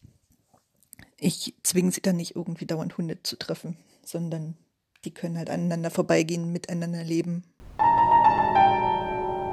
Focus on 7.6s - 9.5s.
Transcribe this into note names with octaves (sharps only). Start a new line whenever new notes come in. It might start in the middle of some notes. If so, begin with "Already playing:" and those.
A5
A#5
A#5
A#5
A5
A5
G5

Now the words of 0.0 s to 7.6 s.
Ich zwinge sie dann nicht irgendwie dauernd Hunde zu treffen, sondern die können halt aneinander vorbeigehen, miteinander leben,